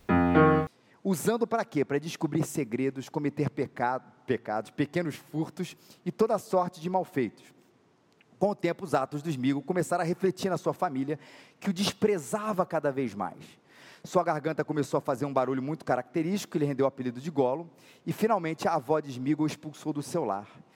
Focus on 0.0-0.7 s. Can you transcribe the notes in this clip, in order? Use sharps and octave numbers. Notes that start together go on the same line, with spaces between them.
F2
D#3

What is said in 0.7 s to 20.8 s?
Usando para quê? Para descobrir segredos, cometer pecado, pecados, pequenos furtos e toda sorte de malfeitos. Com o tempo, os atos do Smigo começaram a refletir na sua família, que o desprezava cada vez mais. Sua garganta começou a fazer um barulho muito característico, que lhe rendeu o apelido de Golo, e finalmente a avó de Smigo o expulsou do seu lar.